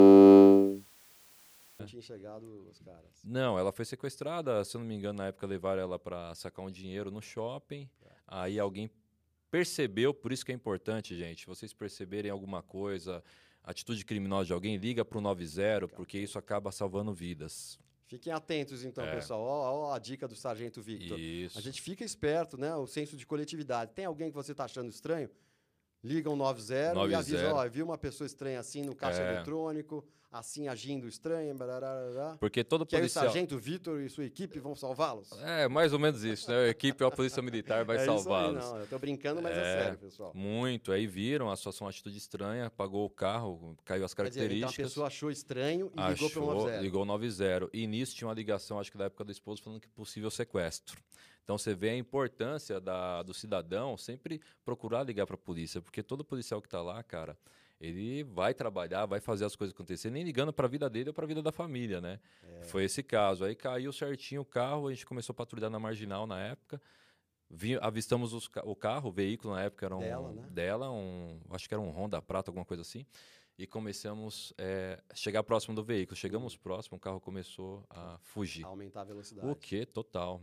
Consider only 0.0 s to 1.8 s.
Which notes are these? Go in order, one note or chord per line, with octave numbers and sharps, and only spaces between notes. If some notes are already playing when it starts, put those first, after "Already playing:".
Already playing: G2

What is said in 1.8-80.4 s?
não tinha enxergado os caras. Não, ela foi sequestrada, se eu não me engano, na época levaram ela para sacar um dinheiro no shopping. Aí alguém percebeu, por isso que é importante, gente, vocês perceberem alguma coisa, atitude criminosa de alguém, liga para o 90, porque isso acaba salvando vidas. Fiquem atentos, então, É. pessoal. Ó, ó a dica do Sargento Victor. Isso. A gente fica esperto, né? O senso de coletividade. Tem alguém que você está achando estranho? Liga um 90, e 90. avisa, ó, viu uma pessoa estranha assim no caixa É. eletrônico, assim agindo estranho, barará, Porque todo que aí o policial... Sargento Victor e sua equipe vão salvá-los? É, mais ou menos isso, né? A equipe ou a polícia militar vai é salvá-los. não. Eu tô brincando, mas é, É, sério, pessoal. Muito. Aí viram a situação, uma atitude estranha, pagou o carro, caiu as Quer dizer, então a características. pessoa achou estranho e ligou para o achou, 90. ligou 90. E nisso tinha uma ligação, acho que da época do esposo, falando que possível sequestro. Então você vê a importância da, do cidadão sempre procurar ligar para a polícia, porque todo policial que está lá, cara, ele vai trabalhar, vai fazer as coisas acontecer, nem ligando para a vida dele ou para a vida da família, né? É. Foi esse caso. Aí caiu certinho o carro, a gente começou a patrulhar na marginal na época. Vi, avistamos os o carro, o veículo na época era um Dela, né? dela, um, acho que era um Honda Prata, alguma coisa assim. E começamos a chegar próximo do veículo. Chegamos próximo, o carro começou a fugir. Aumentar a velocidade. O que? Total.